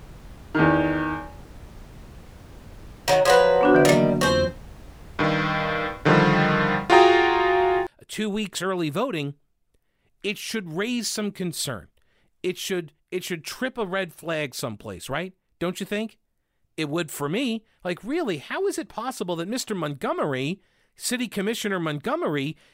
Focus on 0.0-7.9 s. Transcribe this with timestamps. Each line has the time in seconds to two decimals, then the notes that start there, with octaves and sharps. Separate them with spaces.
0.55 E2 D#3
3.08 D#3 F#3
3.25 F3 F#3 B4 G#6 A#6
3.61 B3 D4 F#4
3.73 D3 E3 D5
3.85 D#3 F#3 G3 A#3
4.21 F2 C4 C5 C#6
5.19 G2 D#3
6.05 D3 D#3 F3 G3
6.90 F4 F#4 G#4 G5 A#5 D#6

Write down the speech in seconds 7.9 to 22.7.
two weeks early voting, it should raise some concern. It should it should trip a red flag someplace, right? Don't you think? It would for me. Like, really, how is it possible that Mr. Montgomery City Commissioner Montgomery